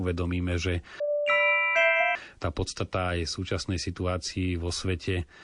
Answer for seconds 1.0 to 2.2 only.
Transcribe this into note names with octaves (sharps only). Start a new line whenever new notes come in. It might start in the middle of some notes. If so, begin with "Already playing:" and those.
Already playing: D5
B5 E6 B6 D7 F7
E5 G6 C7 E7 G7
F5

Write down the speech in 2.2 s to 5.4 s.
tá podstata aj súčasnej situácii vo svete